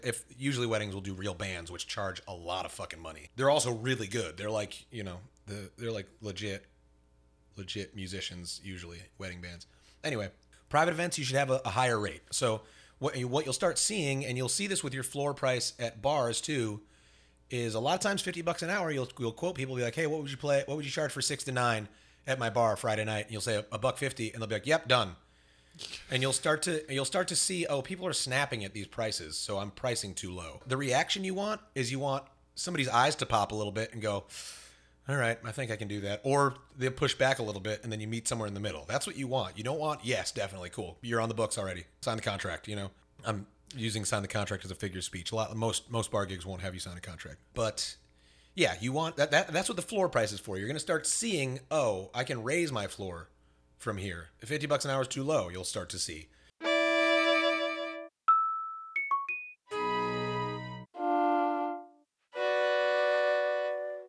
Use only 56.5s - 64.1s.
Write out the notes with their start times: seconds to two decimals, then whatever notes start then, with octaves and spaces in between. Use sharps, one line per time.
56.63 E4 D5
58.28 E6
58.96 C#7
59.11 C#6
59.29 D#7
59.71 B1 D#4 G#4 B5
60.98 D4 F4
62.34 F#4 B4 D5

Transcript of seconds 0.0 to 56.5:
they- if usually weddings will do real bands, which charge a lot of fucking money. They're also really good. They're like you know the they're like legit legit musicians usually wedding bands. Anyway, private events you should have a, a higher rate. So what you- what you'll start seeing, and you'll see this with your floor price at bars too, is a lot of times fifty bucks an hour. You'll you'll quote people, be like, hey, what would you play? What would you charge for six to nine at my bar Friday night? And you'll say a buck fifty, and they'll be like, yep, done. And you'll start to you'll start to see, oh, people are snapping at these prices, so I'm pricing too low. The reaction you want is you want somebody's eyes to pop a little bit and go, all right, I think I can do that. Or they'll push back a little bit and then you meet somewhere in the middle. That's what you want. You don't want, yes, definitely, cool. You're on the books already. Sign the contract, you know. I'm using sign the contract as a figure of speech. A lot most most bar gigs won't have you sign a contract. But yeah, you want that, that that's what the floor price is for. You're gonna start seeing, oh, I can raise my floor from here. If 50 bucks an hour is too low, you'll start to see.